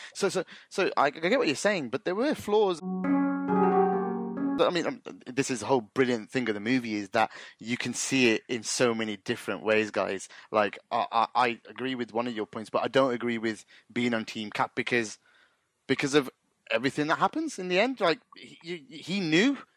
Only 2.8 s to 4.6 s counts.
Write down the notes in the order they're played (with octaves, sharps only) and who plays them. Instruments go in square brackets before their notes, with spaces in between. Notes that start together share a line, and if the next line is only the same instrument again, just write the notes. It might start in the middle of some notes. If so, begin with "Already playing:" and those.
Already playing: [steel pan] F#3
C#4
F#3 G#4
G4
F#4
G4
A#3
C#4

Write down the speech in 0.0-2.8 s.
So, so, so I, I get what you're saying, but there were flaws.